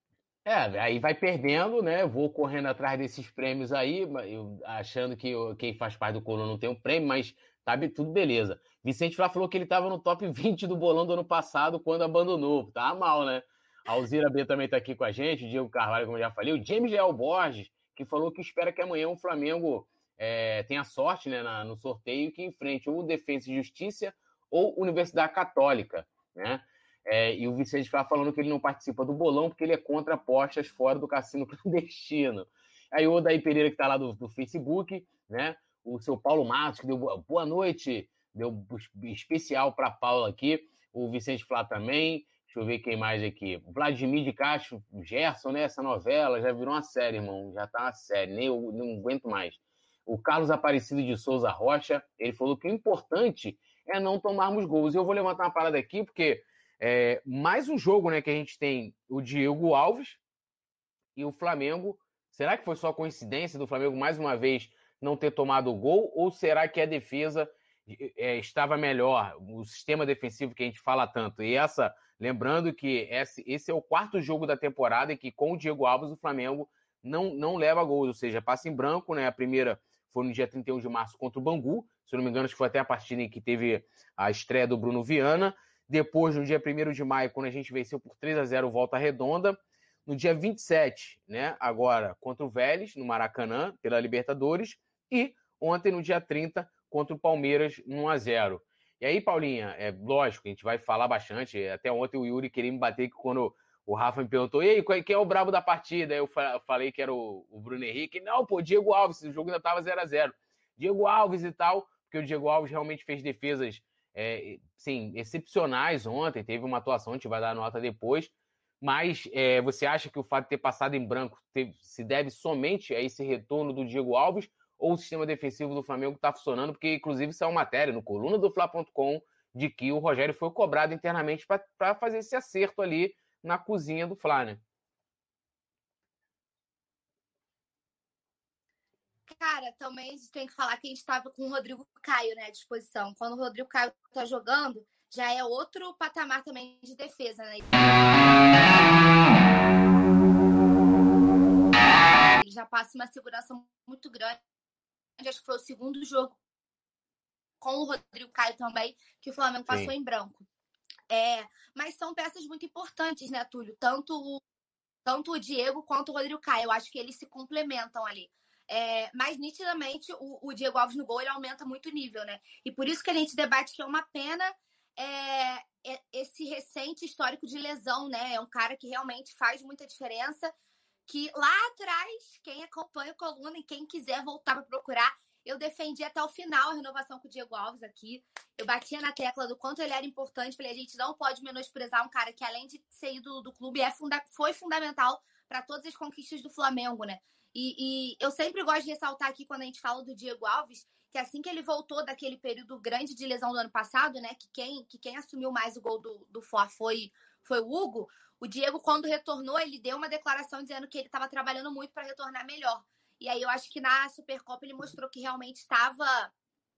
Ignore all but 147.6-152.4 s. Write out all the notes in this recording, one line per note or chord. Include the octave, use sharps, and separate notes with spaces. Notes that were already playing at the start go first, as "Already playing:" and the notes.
B2
C#3
E3
F#3
E3
F#2
G#2
E3
B2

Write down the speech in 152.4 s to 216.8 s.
Ele já passa uma segurança muito grande. Acho que foi o segundo jogo com o Rodrigo Caio também, que o Flamengo passou Sim. em branco. É, mas são peças muito importantes, né, Túlio? Tanto, tanto o Diego quanto o Rodrigo Caio. Eu acho que eles se complementam ali. É, mas nitidamente o, o, Diego Alves no gol ele aumenta muito o nível, né? E por isso que a gente debate que é uma pena é, é, esse recente histórico de lesão, né? É um cara que realmente faz muita diferença. Que lá atrás, quem acompanha o coluna e quem quiser voltar para procurar, eu defendi até o final a renovação com o Diego Alves aqui. Eu batia na tecla do quanto ele era importante. Falei, a gente não pode menosprezar um cara que, além de ser do, do clube, é funda foi fundamental para todas as conquistas do Flamengo, né? E, e, eu sempre gosto de ressaltar aqui quando a gente fala do Diego Alves, que assim que ele voltou daquele período grande de lesão do ano passado, né? Que quem, que quem assumiu mais o gol do, do Fla foi, foi o Hugo. O Diego, quando retornou, ele deu uma declaração dizendo que ele estava trabalhando muito para retornar melhor. E aí eu acho que na Supercopa ele mostrou que realmente estava